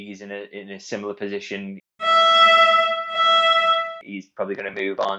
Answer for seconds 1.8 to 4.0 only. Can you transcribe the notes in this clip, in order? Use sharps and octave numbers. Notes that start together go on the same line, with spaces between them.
E5
E5